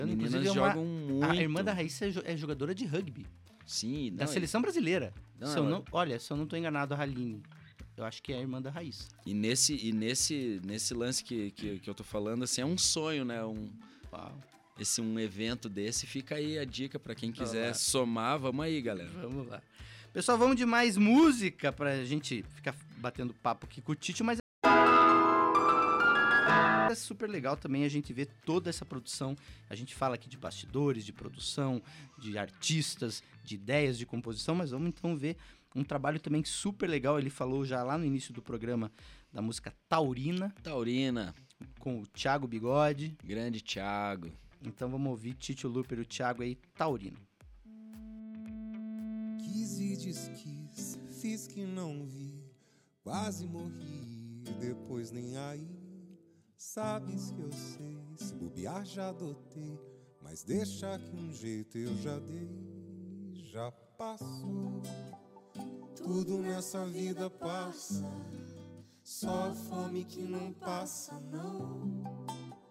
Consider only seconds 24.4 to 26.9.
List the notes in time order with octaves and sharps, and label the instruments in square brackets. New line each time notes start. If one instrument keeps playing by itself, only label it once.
[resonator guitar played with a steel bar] B2 B3 E4 G#4 [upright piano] F6
[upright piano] E6
C6
D6
E6
D6
F6
G#6
G#6
[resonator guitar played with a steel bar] A2 E3 A3